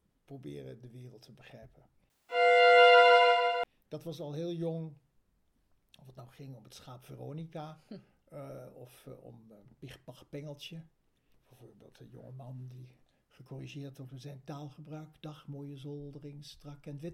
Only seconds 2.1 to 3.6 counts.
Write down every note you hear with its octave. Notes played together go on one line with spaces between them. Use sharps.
B4 F5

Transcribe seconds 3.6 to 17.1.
Dat was al heel jong, of het nou ging om het schaap Veronica, eh, of eh, om uh, Bigbach Pengeltje. Bijvoorbeeld een jonge man die gecorrigeerd door zijn taalgebruik. Dag, mooie zoldering, strak en wit.